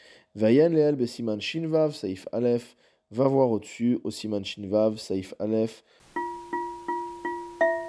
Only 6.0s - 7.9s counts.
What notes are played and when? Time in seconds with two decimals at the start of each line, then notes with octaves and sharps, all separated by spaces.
6.16 F4
6.53 F4
6.88 F4
7.25 F4
7.61 F4 E5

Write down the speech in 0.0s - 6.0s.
Vayen leel besiman shinvav saif alef, va voir au-dessus au siman shinvav saif alef,